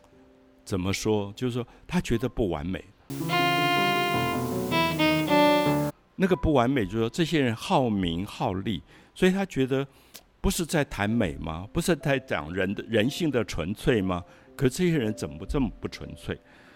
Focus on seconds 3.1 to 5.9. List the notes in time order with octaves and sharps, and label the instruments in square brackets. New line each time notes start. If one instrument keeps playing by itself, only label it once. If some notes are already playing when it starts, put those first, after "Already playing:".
Already playing: [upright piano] C#2
E3
[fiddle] F4
[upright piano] C#3
D3
G3
G3
F1
B2
F#3
[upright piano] E2 [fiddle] E4
[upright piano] D#3
[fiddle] D#4
[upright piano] D#3
[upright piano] F#3 [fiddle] D4
[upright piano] F#3
D2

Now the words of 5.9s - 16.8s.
那个不完美，就是说这些人好名好利，所以他觉得不是在谈美吗？不是在讲人的人性的纯粹吗？可这些人怎么这么不纯粹？